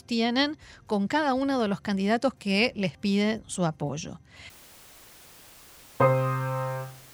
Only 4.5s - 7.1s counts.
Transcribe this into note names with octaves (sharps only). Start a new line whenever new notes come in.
C3 C5 C6 D#6 C7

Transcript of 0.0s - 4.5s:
tienen con cada uno de los candidatos que les piden su apoyo.